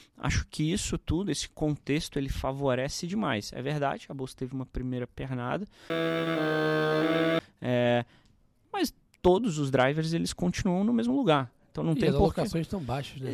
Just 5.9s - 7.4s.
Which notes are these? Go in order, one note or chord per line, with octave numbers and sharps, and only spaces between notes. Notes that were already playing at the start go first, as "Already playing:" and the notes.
Already playing: E3
E3
D#3
E3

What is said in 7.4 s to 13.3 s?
é, mas todos os drivers eles continuam no mesmo lugar. Então não e tem as alocações estão baixas, né?